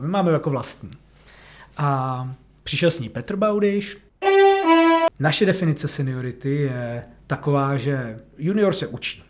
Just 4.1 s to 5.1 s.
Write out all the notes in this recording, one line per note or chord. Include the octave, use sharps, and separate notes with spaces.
G4
E4